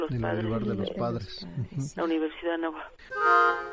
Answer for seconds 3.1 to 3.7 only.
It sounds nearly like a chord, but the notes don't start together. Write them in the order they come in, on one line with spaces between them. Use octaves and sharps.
C5 G#4 A#4 F4